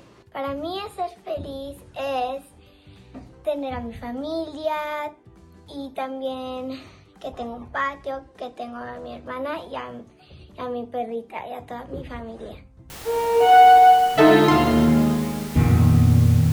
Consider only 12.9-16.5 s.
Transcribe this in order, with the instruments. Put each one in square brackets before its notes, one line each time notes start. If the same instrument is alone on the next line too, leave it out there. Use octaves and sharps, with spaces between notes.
[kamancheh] A#4
F#5
[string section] D3 G#3 F4 [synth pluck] D#4 A4 E5
[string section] D#2 B2 [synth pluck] F5 C6
[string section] G#3
[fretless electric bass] F2 A#2 D#3 B3